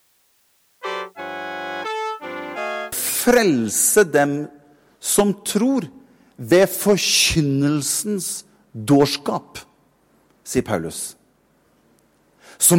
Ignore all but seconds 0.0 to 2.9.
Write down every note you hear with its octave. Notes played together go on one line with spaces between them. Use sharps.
F#3 G4 A4 B4 C5 D5
G2 F3 C#5 E5 F#5 G#5
A4
G2 F3 C4 D4
A3 F#4 D#5 F5 G#5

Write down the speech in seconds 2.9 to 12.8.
frelse dem som tror, ved forkynnelsens dårskap, sier Paulus. Så